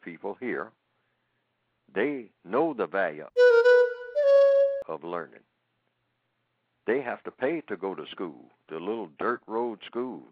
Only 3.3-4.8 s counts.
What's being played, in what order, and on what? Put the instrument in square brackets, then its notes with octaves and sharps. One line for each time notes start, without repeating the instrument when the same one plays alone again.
[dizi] B4
A#4
B4
D5
C#5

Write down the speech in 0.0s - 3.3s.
people here, they know the value